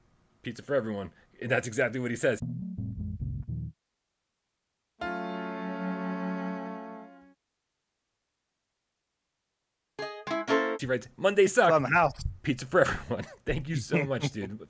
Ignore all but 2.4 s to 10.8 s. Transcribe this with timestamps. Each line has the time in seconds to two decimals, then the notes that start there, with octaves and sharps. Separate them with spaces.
2.42 B2 E3 A#3 B3
2.59 F#3 A3
2.77 F1 A2 G3 C4
2.95 A1 F2 G#3
3.19 G1 C#2 A#2 C#3
3.47 D#2 A#2 D#3 F3
5.01 F#3 A3 C#4 F4
9.99 G#4 D#5
10.27 G#3 E4
10.48 A#3 C#4 E4 A4 C5